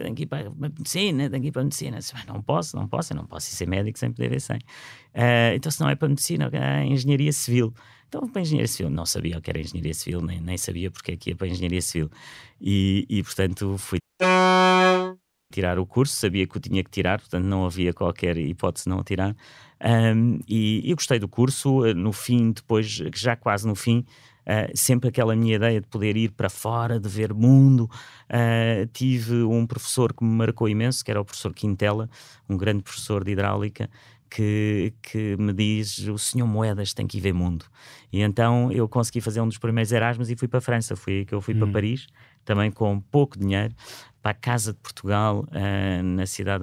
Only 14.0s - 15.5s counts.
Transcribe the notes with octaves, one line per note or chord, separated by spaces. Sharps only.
F#3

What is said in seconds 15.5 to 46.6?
tirar o curso, sabia que o tinha que tirar, portanto, não havia qualquer hipótese de não tirar. Um, e gostei do curso, no fim, depois, já quase no fim, Uh, sempre aquela minha ideia de poder ir para fora, de ver mundo. Uh, tive um professor que me marcou imenso, que era o professor Quintela, um grande professor de hidráulica, que, que me diz: o senhor Moedas tem que ir ver mundo. E então eu consegui fazer um dos primeiros Erasmus e fui para a França. Fui que eu fui hum. para Paris, também com pouco dinheiro, para a Casa de Portugal, uh, na cidade